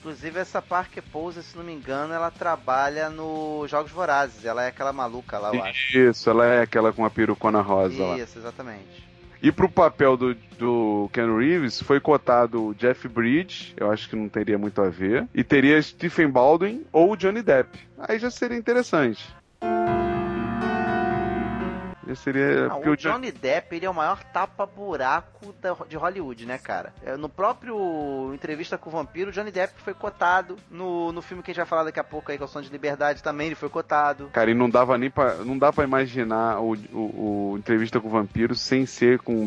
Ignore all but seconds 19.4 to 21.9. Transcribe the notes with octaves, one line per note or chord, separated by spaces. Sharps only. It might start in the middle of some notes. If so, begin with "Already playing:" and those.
A3 F4
C2
C2
A#2
A3 F#4
F4
C2 F#4
C2
A#2
F#3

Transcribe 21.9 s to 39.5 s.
Já seria. Não, o o John- Johnny Depp, ele é o maior tapa-buraco de Hollywood, né, cara? É, No próprio Entrevista com o Vampiro, o Johnny Depp foi cotado. No, no filme que a gente vai falar daqui a pouco aí, que é o Som de Liberdade, também ele foi cotado. Cara, e não dava nem pra. Não dá pra imaginar o, o, o entrevista com o vampiro sem ser com o